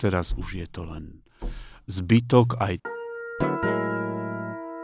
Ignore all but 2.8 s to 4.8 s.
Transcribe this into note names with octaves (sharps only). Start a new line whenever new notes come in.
A#4
D3 F#3 B3 E4 E5
A2 F#3 G#3 A#4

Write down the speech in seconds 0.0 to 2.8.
teraz už je to len zbytok, aj